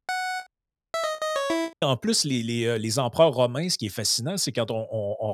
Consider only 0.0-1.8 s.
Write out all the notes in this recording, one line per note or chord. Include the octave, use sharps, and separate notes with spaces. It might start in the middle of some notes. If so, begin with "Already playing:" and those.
F#5
E5
D#5
D#5
C#5
E4